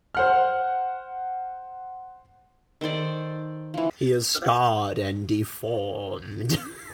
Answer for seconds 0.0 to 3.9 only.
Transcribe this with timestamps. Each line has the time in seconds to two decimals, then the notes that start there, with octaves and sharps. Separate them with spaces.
0.15 C5 F#5 F6
2.81 D#3 A4 C5 D5
3.74 E3 F3